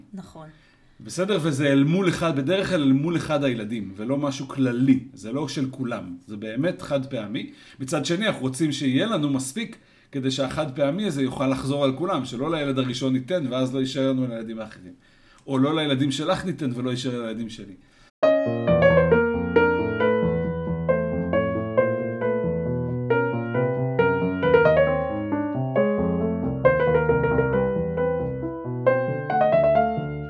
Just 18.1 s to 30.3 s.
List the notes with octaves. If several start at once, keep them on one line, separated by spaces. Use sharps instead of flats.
C#4 D#5
A#2
E2 D5
C#5
E2
C5
A#3 A#4
F2
D4 A#4
A2
A3 B4
E2
E2
E2
A3 C5
F2
A2 C#5
A2
A#2 C5
A#2
A3 B4
E2
B2
B2
C#4 A#4
A#2
C3 B4
C3
F#2 A#4
F#2
D#2 B4
A#4
D#2 D#5
C#5
C4
G#2
D4
C3
G#3 C#5
F2
A3
C2
D#2 C5
B4
D#2
A#4
C2 A#4
A#4
C2
A#4
G3 B4
E2
C4 B4
C2
E4
B2
C4 C5
D3
A3 F#5
D#5
D2 E5
E5
A3 F5
D2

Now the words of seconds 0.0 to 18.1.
נכון. בסדר? וזה אל מול אחד, בדרך כלל אל מול אחד הילדים, ולא משהו כללי, זה לא של כולם, זה באמת חד פעמי. מצד שני, אנחנו רוצים שיהיה לנו מספיק כדי שהחד פעמי הזה יוכל לחזור על כולם, שלא לילד הראשון ניתן ואז לא יישאר לנו לילדים האחרים. או לא לילדים שלך ניתן ולא יישאר לילדים שלי.